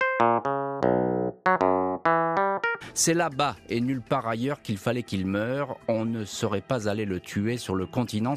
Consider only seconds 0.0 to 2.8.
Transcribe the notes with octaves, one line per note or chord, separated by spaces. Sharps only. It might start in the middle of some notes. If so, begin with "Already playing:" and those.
C5
A#2
C#3
B1
F#3
F#2
E3
G3
A#4